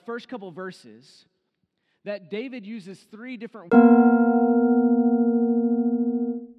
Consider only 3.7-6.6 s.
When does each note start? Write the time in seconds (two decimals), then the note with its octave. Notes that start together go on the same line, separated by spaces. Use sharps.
3.72 A#3 B3 A#4